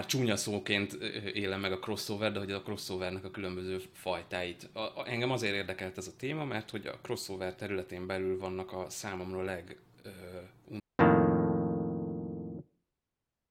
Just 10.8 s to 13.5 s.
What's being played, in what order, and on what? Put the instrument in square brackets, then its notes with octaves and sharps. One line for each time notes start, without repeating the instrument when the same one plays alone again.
[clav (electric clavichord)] F2 A2 D#3 A#3 A5